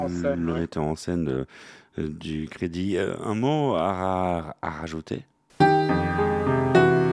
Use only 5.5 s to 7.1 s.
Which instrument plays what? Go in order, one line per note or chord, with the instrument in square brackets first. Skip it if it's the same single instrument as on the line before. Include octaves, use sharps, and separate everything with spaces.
[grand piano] D#3 G4
F2
G#3
C3
E3 F#4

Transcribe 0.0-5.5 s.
en scène, le ouais. metteur en scène de- du crédit. Euh, un mot à, à rajouter